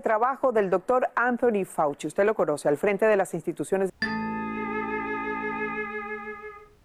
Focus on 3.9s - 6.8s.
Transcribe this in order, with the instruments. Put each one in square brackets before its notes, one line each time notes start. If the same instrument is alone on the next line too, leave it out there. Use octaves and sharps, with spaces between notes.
[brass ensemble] A1 A5 [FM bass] A3 [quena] G#4 [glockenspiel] A6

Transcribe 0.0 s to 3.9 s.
trabajo del doctor Anthony Fauci. Usted lo conoce, al frente de las instituciones